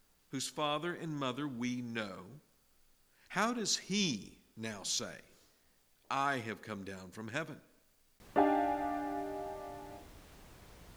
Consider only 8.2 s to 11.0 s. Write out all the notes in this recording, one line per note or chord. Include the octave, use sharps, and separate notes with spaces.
D4 D#4 G4 F5 G5 G#5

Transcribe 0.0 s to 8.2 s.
whose father and mother we know? How does he now say, I have come down from heaven?